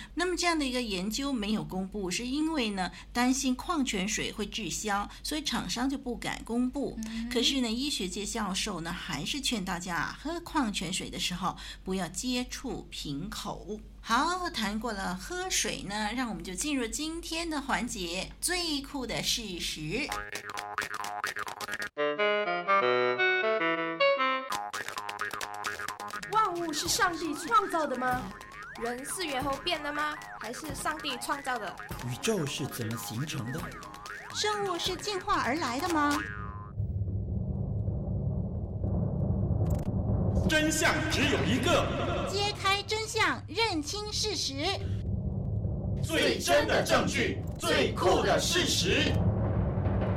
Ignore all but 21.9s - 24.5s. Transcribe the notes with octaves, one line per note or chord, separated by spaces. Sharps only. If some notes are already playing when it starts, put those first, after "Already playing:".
D3
G#3
F3
G3
B2
F#4
A3
E3
E3
C#5
C4